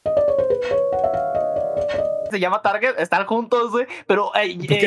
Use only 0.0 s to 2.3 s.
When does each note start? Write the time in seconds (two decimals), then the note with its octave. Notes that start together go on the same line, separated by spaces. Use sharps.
0.06 D#5
0.17 D5
0.28 C#5
0.38 C5
0.50 B4
0.71 C#5
0.93 F#5
1.04 E5
1.13 F5
1.35 D#5
1.56 D5
1.77 D5
1.94 D5
1.98 D#5